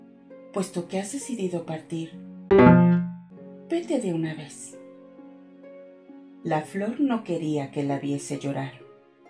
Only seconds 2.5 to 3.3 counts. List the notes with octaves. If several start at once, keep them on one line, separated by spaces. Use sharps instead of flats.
G3
B2
F3